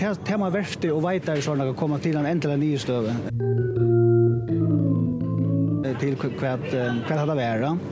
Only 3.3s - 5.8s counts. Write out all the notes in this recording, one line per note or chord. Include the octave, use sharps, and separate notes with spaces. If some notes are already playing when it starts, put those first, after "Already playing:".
Already playing: A#2
G4
F#4
A#2 F4
A2 E3 E4
D#4
D4
C#4
C4
B3
A2 E3 C4
C4
C#4
D4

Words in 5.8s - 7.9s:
till kvart kvart hade vara.